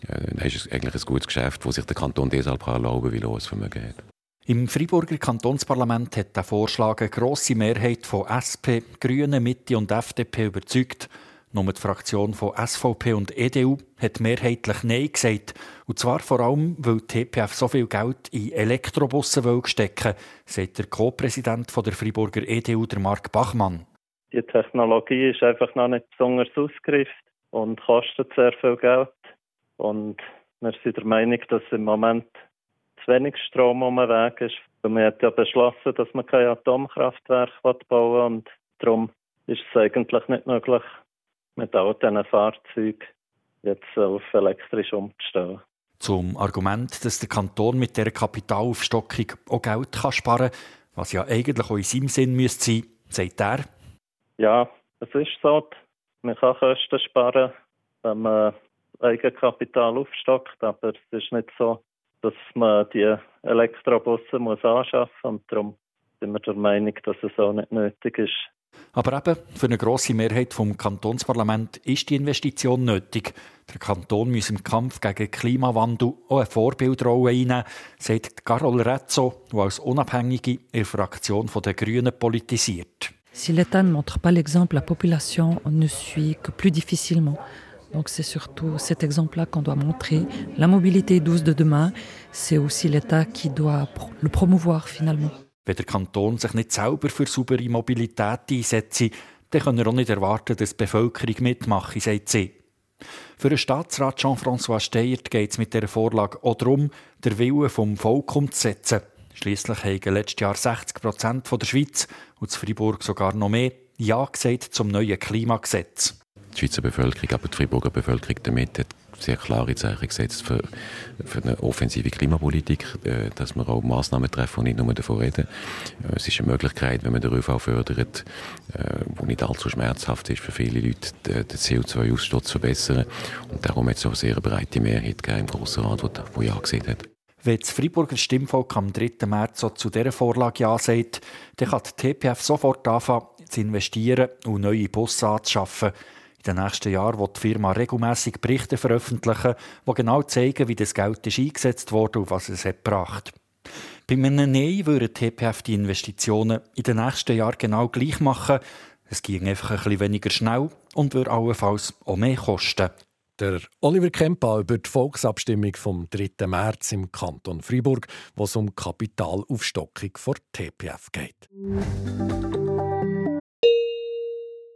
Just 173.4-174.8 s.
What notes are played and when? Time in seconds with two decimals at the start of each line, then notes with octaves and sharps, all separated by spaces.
173.63 A#4